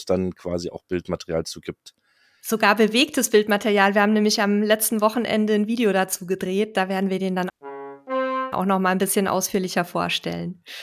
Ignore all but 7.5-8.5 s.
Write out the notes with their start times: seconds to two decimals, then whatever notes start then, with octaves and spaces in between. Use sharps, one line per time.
7.63 C#3
8.07 C4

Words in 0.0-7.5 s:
dann quasi auch Bildmaterial zu gibt sogar bewegtes Bildmaterial. Wir haben nämlich am letzten Wochenende ein Video dazu gedreht. Da werden wir den dann